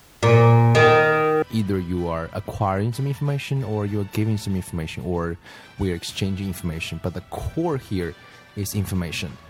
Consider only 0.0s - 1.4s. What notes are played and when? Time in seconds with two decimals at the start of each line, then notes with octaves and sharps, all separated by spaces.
0.23 A#2
0.75 D#3